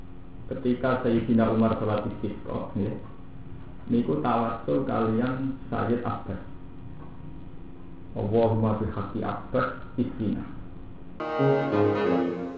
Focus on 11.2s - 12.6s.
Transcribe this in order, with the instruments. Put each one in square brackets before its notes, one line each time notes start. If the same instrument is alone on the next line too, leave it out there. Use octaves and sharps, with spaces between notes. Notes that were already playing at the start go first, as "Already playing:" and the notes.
Already playing: [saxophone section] A#2 D#3
[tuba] C#3
[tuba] G#2 [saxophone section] C#3 F3
[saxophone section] A#2 D#3
C#3
[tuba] F2 [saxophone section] A#2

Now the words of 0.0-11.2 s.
ketika Sayyidina Umar sholat istisqa ya. niku tawasul kalian Sayyid Abbas Allahumma bihaqi abbas iskina.